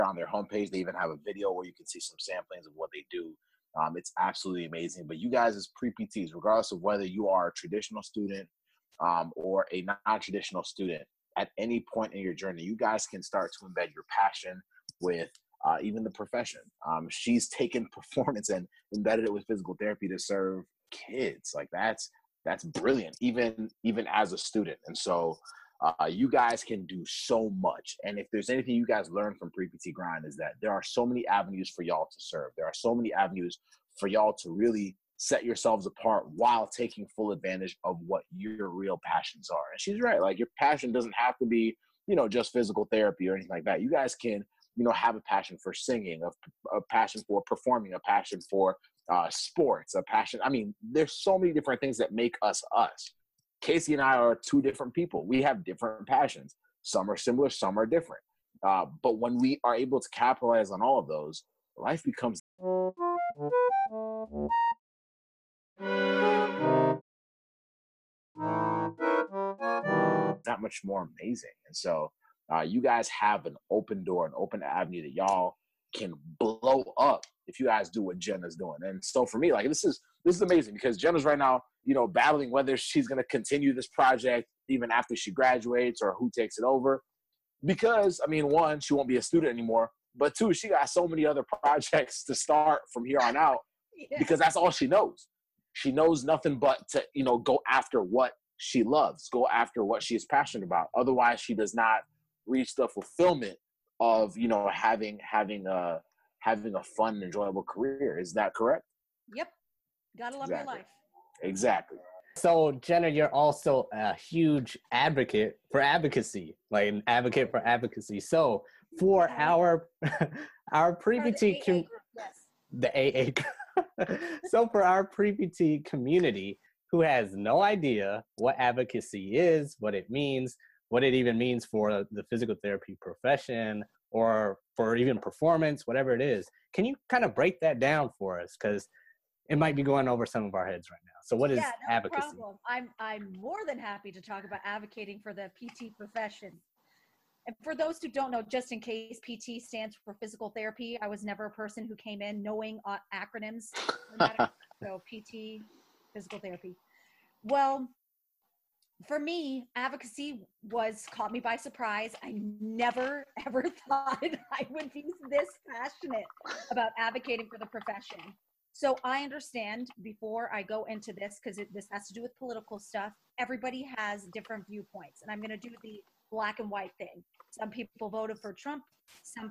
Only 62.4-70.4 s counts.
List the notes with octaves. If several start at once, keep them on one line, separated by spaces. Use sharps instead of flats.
F#3
F4
F5
D3
B4
G5
A3
D2
A#5
G3 C#4 B4
G#4 G#5
C3 D#3 D#4
A2 E3 D#4 E4
C#4 D#4 E4 A#4 B4 E5
G3
A#3 F4 C#5 G#5
B2 D#3 E3 G3 D5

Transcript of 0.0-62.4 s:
on their homepage. They even have a video where you can see some samplings of what they do. Um, it's absolutely amazing. But you guys as pre-pts regardless of whether you are a traditional student um, or a non-traditional student at any point in your journey you guys can start to embed your passion with uh, even the profession. Um, she's taken performance and embedded it with physical therapy to serve kids. Like that's that's brilliant, even even as a student. And so uh, you guys can do so much. And if there's anything you guys learn from Pre PT Grind is that there are so many avenues for y'all to serve. There are so many avenues for y'all to really set yourselves apart while taking full advantage of what your real passions are. And she's right. Like your passion doesn't have to be, you know, just physical therapy or anything like that. You guys can you know have a passion for singing a, a passion for performing a passion for uh, sports a passion i mean there's so many different things that make us us casey and i are two different people we have different passions some are similar some are different uh, but when we are able to capitalize on all of those life becomes